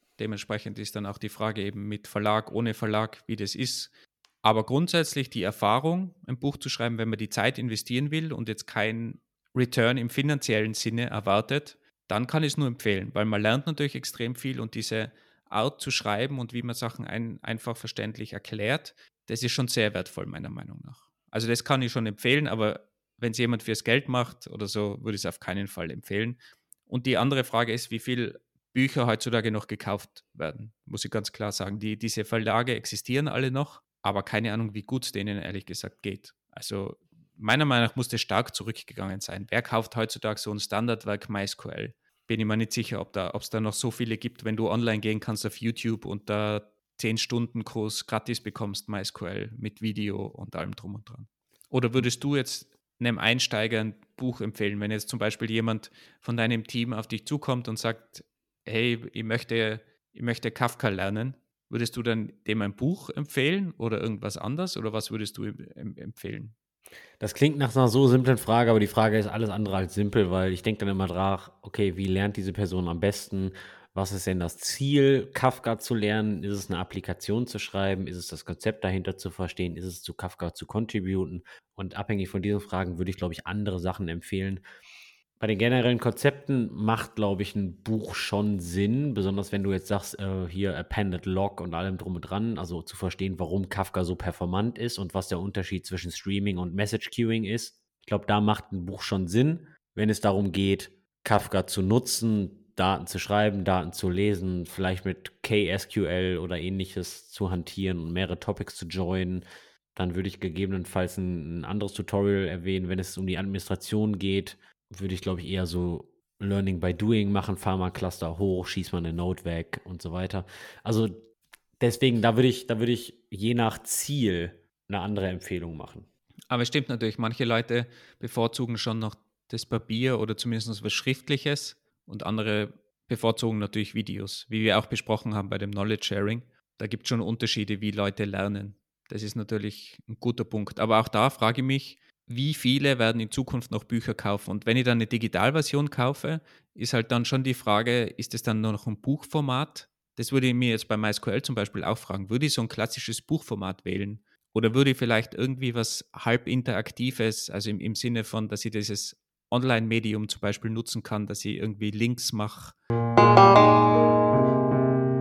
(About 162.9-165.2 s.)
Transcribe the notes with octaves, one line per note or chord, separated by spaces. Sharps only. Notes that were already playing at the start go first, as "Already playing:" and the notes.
Already playing: A#2
A#2 G#3
G3
G#3 D#4
A#3
C3
C3